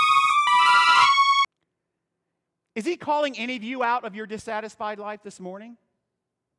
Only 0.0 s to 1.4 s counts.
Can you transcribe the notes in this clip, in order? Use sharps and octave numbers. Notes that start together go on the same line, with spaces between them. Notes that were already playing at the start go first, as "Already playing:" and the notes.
Already playing: C#6 D#6
D#6
D#6
D6
B5
E6
F6
E6
C6
C#6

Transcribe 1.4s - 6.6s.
Is he calling any of you out of your dissatisfied life this morning?